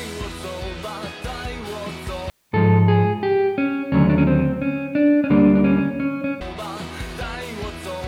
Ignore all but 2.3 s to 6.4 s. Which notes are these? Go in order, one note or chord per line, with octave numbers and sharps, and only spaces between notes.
G#2 F3 G#3 A4
G#4
G4
C#4
D#2 D3 F#3 A3 C#4
D4
C#4
C4
C#4
D4
C#4
D2 D3 G3 A#3 D4
D4
C#4
C#4
C#4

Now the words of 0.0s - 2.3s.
我走吧，带我走